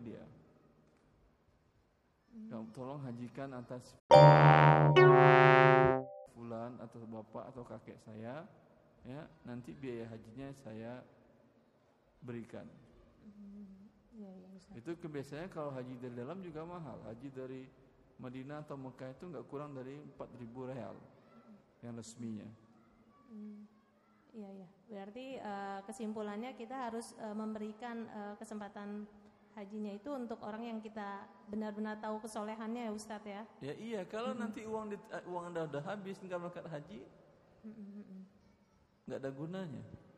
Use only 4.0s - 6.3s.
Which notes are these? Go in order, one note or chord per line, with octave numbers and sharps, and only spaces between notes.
D#2 D3 C5 D5 G5 A#5
C3 F#4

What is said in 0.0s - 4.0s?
dia, "Kamu tolong hajikan atas